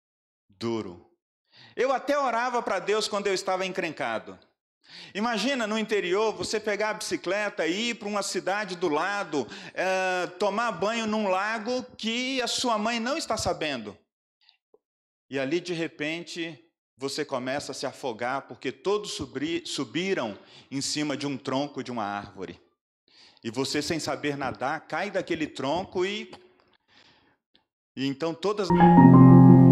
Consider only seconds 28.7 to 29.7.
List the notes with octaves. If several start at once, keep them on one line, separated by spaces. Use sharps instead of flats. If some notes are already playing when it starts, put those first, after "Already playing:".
Already playing: F3 A#5
F3 G#5
C3 A#5
C3 C6
F3
F3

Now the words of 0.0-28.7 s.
Duro. Eu até orava para Deus quando eu estava encrencado. Imagina no interior você pegar a bicicleta e ir para uma cidade do lado, é, tomar banho num lago que a sua mãe não está sabendo. E ali de repente você começa a se afogar porque todos subiram em cima de um tronco de uma árvore. E você, sem saber nadar, cai daquele tronco e. E então todas